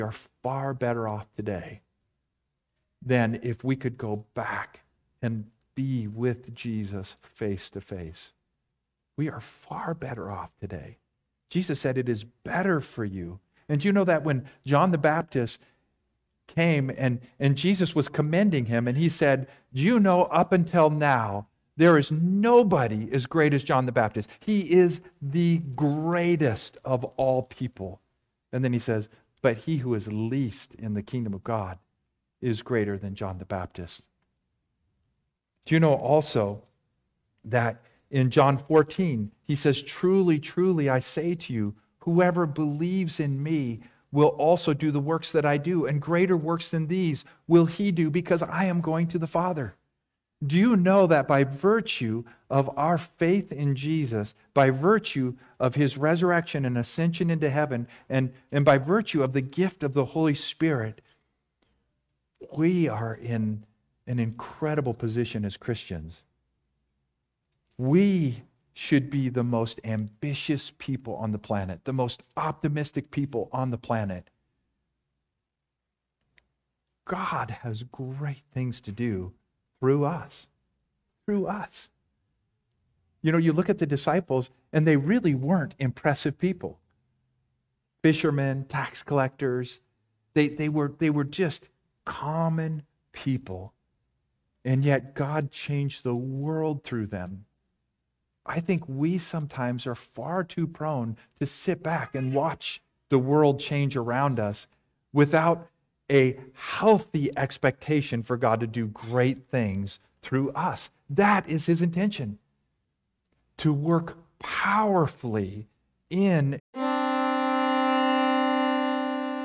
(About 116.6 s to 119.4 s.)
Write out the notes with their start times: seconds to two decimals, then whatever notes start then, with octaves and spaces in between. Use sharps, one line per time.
116.76 C4 D4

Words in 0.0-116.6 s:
are far better off today than if we could go back and be with Jesus face to face. We are far better off today. Jesus said it is better for you. And you know that when John the Baptist came and, and Jesus was commending him, and he said, Do you know up until now, there is nobody as great as John the Baptist. He is the greatest of all people. And then he says, But he who is least in the kingdom of God is greater than John the Baptist. Do you know also that in John 14, he says, Truly, truly, I say to you, whoever believes in me will also do the works that I do, and greater works than these will he do, because I am going to the Father. Do you know that by virtue of our faith in Jesus, by virtue of his resurrection and ascension into heaven, and, and by virtue of the gift of the Holy Spirit, we are in an incredible position as Christians. We should be the most ambitious people on the planet, the most optimistic people on the planet. God has great things to do through us. Through us. You know, you look at the disciples, and they really weren't impressive people. Fishermen, tax collectors, they, they, were, they were just common people and yet God changed the world through them. I think we sometimes are far too prone to sit back and watch the world change around us without a healthy expectation for God to do great things through us. That is his intention to work powerfully in